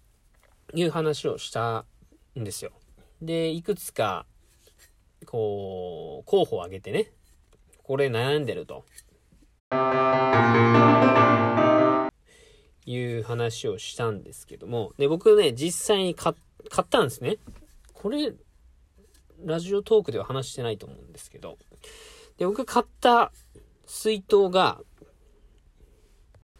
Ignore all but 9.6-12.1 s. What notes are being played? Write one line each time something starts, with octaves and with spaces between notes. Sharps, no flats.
C3
C3
C3
A#2
A#2
C3 D4
D4
C3
C4
A#2 D4
A#2
C3 D#4
C3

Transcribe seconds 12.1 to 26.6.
いう話をしたんですけども、で、僕ね、実際に買ったんですね。これ、ラジオトークでは話してないと思うんですけど、で、僕買った水筒が、